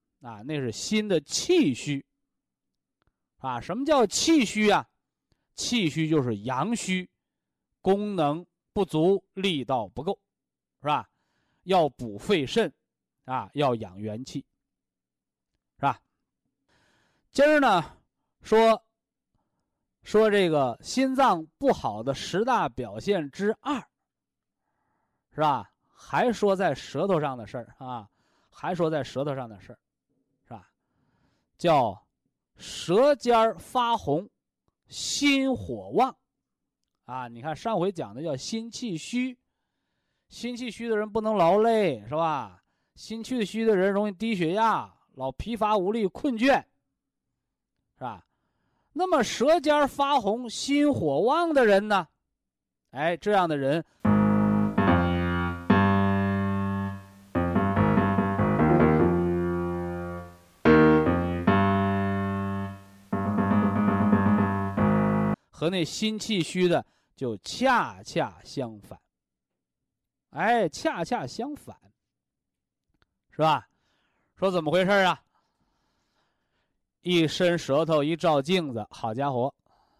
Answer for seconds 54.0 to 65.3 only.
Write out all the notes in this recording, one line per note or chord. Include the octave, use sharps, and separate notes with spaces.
G#1 G#2
G2
F2
G2
F2
G2
G#1 G#2
G2
G2
G#1 G#2
D#2 D#3
F3
D#2 D#3
F2 F3
D#2 D#3
F2
G2
G2
G#2
G2
G#2
G2
G#2
G2
G#2
G2
G#2
G2
G#1 G#2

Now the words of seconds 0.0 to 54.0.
啊，那是心的气虚。啊，什么叫气虚啊？气虚就是阳虚，功能不足，力道不够，是吧？要补肺肾，啊，要养元气，是吧？今儿呢，说说这个心脏不好的十大表现之二，是吧？还说在舌头上的事儿啊，还说在舌头上的事儿，是吧？叫舌尖儿发红，心火旺，啊，你看上回讲的叫心气虚，心气虚的人不能劳累，是吧？心气虚的人容易低血压，老疲乏无力、困倦，是吧？那么舌尖发红、心火旺的人呢？哎，这样的人